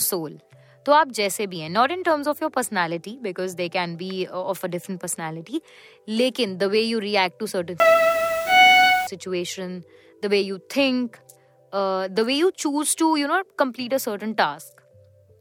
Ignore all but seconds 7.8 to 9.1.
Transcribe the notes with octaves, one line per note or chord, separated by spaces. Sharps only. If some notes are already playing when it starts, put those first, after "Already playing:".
Already playing: E5
F#5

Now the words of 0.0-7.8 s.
soul तो आप जैसे भी हैं not in terms of your personality because they can be of a different personality लेकिन the way you react to certain